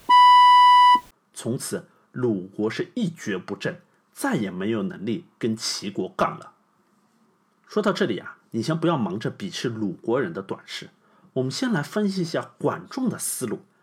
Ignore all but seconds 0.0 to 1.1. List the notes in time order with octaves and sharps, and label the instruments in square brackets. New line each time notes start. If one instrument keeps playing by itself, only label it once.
[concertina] B5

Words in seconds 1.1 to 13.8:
从此鲁国是一蹶不振。再也没有能力跟齐国杠了。说到这里啊，你先不要忙着鄙视鲁国人的短视，我们先来分析一下管仲的思路，